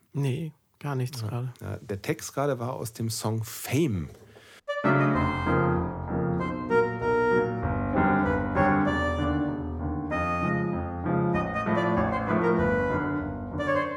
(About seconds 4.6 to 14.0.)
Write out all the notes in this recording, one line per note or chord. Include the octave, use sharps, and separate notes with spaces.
D5
C#3 F#3 A3 D4 E5
D#5
F1 C5
F2 C#3 F3 A#3
F1
F2 C#3 F3 A#3
B1 C5
A#2 F#3 A#4
B1 A#4
A#2 F#3
G1
F#2 D3 G3 C4
G1 B4
F#2 D3 G3 C4 C#5
E1 D5
D#2 D3
E1
D#2 D3
F2 D#5
C#3 F3 G#3
F2
C#3 F3 G#3
A1 D#5
D#5
A2 F3 A3
D5
A1 C#5
C5
A2 F3 A3 B4
A#4
G1 B4
F#2 D3
G1
F#2 D3
D5
C#5
C5